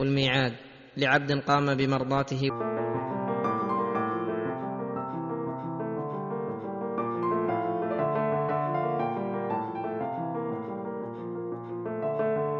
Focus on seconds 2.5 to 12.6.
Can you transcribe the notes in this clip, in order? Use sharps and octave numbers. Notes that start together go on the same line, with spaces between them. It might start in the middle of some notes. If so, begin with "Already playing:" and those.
Already playing: A#2 D6
A3
A#2
C3
G3
A#3
A2 D6
G3
C6
A#3
A2 D6
F3
A3
C3
G3
A#3
C3 E6
E3
A#3
C3
E3
A3
D3
G3
A#3
A2
G3
A#3
A#2 D6
F3
C6
A3
A2 F5
F3
A3
D5
D3 E5
A3
D3
D3 E5
F3
F5
A#3
A#2 G5
G3
A#3
A2 A5
F3
G5
A3
C3 F5
E3
A#3
A2
G3
A#3
A#2
F3
A#3
A#2
F3
A3
D3 E5
A3
D3